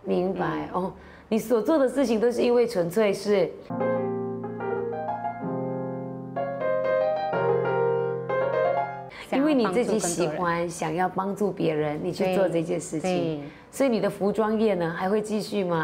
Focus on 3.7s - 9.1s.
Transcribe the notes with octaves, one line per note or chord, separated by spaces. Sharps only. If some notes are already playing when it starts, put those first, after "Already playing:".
Already playing: A#2 F3 C4
G#4 C5
G4
G#4
G4 A#4
A#4
G#4
D#5 G5
F5 G#5
F5 G#5
C3 F3 G#3 C4
C#5 F5
C5 D#5
C5 D#5
D#5 G5
D#5 G5
C3 F3 C4 A#4 C#5
G#4
G4 A#4
G#4 C5
A#4 C#5
C5 D#5
C#5 F5
F5 G#5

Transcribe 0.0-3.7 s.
明白哦。你所做的事情都是因为纯粹是，